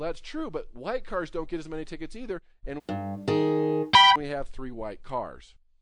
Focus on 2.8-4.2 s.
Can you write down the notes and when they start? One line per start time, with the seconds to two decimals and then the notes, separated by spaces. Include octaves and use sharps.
2.89 G2
3.28 D#3 G#4
3.95 G5 B5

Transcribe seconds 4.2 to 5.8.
we have three white cars.